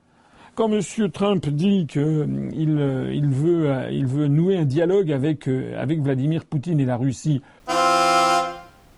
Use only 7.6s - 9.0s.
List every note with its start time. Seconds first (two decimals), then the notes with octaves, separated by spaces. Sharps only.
7.69 E3 C4 F4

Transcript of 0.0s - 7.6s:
Quand M. Trump dit qu'il euh, euh, euh, veut nouer un dialogue avec, Vladimir Poutine et la Russie,